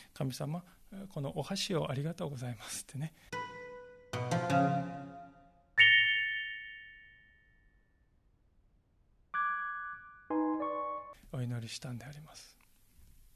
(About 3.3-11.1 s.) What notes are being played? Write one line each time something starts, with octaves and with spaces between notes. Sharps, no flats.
B4
B2
F3
C#3
A6 A#6 C#7 F7 G7
D6 F#6 G#6
D#4 B4 G#5 C6
D5 C#6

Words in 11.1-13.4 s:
お祈りしたんであります。